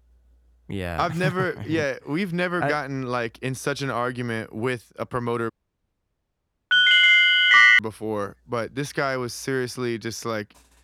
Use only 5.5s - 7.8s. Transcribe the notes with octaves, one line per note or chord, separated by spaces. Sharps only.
F#6 G7
C7 F#7
C7
D6 A#6 B6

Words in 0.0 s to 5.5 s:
yeah. I've never, yeah, we've never I- gotten like in such an argument with a promoter